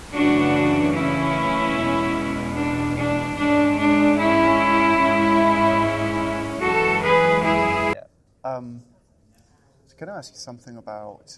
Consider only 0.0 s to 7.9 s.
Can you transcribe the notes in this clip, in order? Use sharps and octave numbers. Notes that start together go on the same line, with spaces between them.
F#2 C#3 E3 A3 C#4 D4 F#4
C#4 E4
E2 B2 G#3
D4
D4
G#2 G#3 C#4 D4
D4
C#4 E4
G#2 G#3 C#4
F#2 E3 G#3 F#4 A4
G#4 B4
E4 G#4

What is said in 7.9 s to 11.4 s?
Yeah. Um, so can I ask you something about?